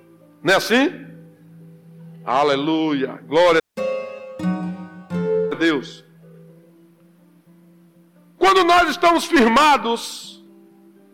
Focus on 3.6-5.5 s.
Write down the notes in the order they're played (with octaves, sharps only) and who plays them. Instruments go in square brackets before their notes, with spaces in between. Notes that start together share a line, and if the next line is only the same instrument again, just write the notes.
[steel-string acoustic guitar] G#4 C5 C#5 D#5 F5
F#3 D#4
G5
F3 C4 A4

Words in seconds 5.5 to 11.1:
a Deus. Quando nós estamos firmados